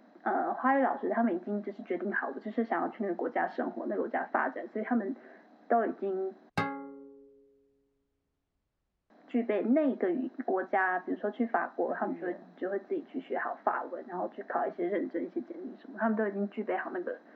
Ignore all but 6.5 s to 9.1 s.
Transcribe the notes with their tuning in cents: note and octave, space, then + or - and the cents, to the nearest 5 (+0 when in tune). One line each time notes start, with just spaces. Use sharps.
C#4 +0 G#4 +0 C5 +25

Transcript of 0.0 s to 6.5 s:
呃花语老师他们已经就是决定好了，就是想要去那个国家生活，那个国家发展，所以他们都已经